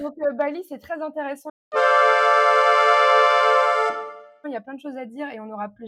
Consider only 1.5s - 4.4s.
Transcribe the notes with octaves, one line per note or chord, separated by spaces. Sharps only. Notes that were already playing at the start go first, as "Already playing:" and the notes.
A4 C5 D5 F5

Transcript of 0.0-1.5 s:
Donc euh, Bali, c'est très intéressant.